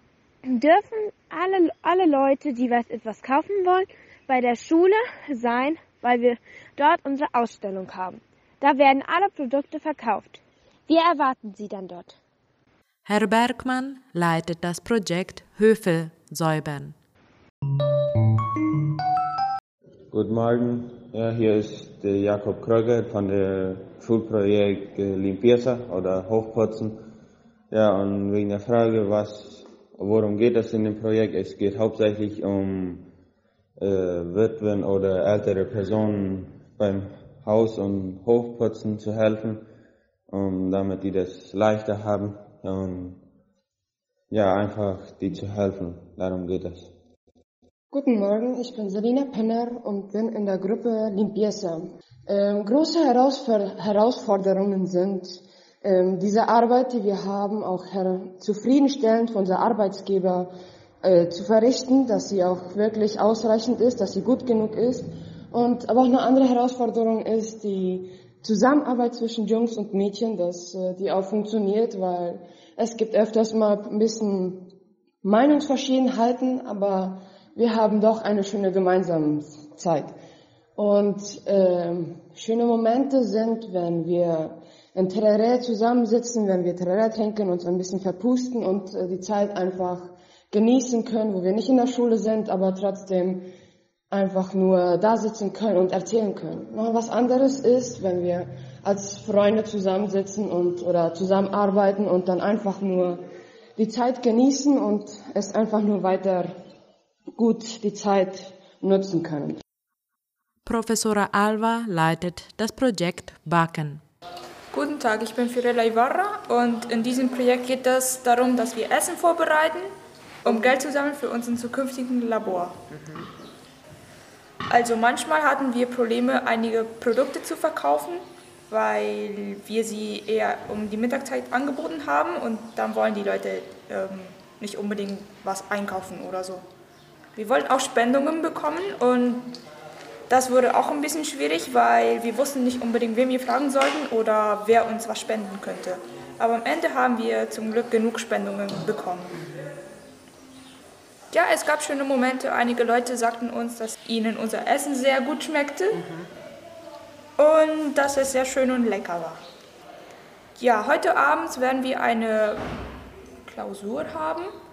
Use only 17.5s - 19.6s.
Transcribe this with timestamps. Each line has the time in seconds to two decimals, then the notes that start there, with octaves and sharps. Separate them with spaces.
17.62 C#3
17.80 D5
18.15 A2
18.38 C#6
18.56 D#4
18.73 D3
18.99 F#5
19.17 E6
19.38 G5